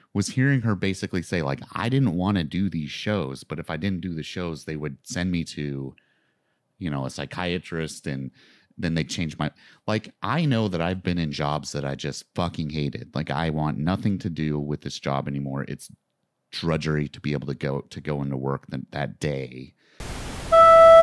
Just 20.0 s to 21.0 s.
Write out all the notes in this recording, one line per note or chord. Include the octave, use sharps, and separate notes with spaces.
E5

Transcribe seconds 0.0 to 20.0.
was hearing her basically say like I didn't want to do these shows, but if I didn't do the shows, they would send me to you know a psychiatrist and then they change my like I know that I've been in jobs that I just fucking hated. Like I want nothing to do with this job anymore. It's drudgery to be able to go to go into work that, that day